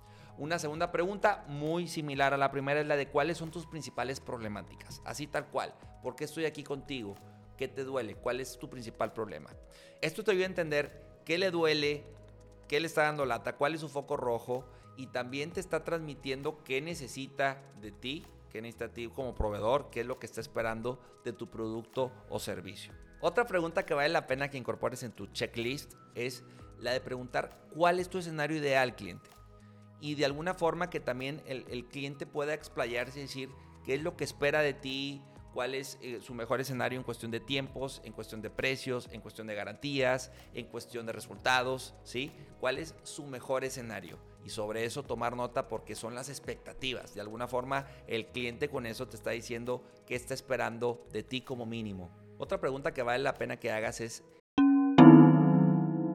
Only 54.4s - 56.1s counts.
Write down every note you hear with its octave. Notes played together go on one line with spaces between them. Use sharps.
C#4
D#3 F#3 B3 C4 D#4 E4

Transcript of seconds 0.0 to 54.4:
Una segunda pregunta muy similar a la primera es la de cuáles son tus principales problemáticas, así tal cual, ¿por qué estoy aquí contigo? ¿Qué te duele? ¿Cuál es tu principal problema? Esto te ayuda a entender qué le duele, qué le está dando lata, cuál es su foco rojo y también te está transmitiendo qué necesita de ti, qué necesita de ti como proveedor, qué es lo que está esperando de tu producto o servicio. Otra pregunta que vale la pena que incorpores en tu checklist es la de preguntar cuál es tu escenario ideal, cliente. Y de alguna forma que también el, el cliente pueda explayarse y decir qué es lo que espera de ti, cuál es eh, su mejor escenario en cuestión de tiempos, en cuestión de precios, en cuestión de garantías, en cuestión de resultados, ¿sí? ¿Cuál es su mejor escenario? Y sobre eso tomar nota porque son las expectativas. De alguna forma el cliente con eso te está diciendo qué está esperando de ti como mínimo. Otra pregunta que vale la pena que hagas es,